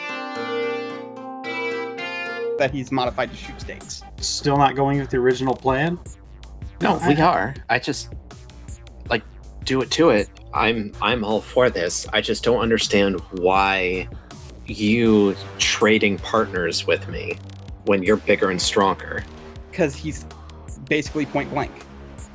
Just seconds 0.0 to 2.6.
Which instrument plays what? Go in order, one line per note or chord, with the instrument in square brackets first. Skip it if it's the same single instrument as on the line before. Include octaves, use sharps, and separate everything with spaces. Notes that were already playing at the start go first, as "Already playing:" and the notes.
Already playing: [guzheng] F3 [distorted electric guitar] D4
[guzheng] C4
A#2
G4
F3
C4
[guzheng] A#2 [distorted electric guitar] E4
[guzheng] G4
[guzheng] F3 [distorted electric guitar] F4
[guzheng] A#3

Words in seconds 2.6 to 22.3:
that he's modified to shoot stakes. Still not going with the original plan. No, I- we are. I just like do it to it. I'm I'm all for this. I just don't understand why you trading partners with me when you're bigger and stronger. Because he's basically point blank.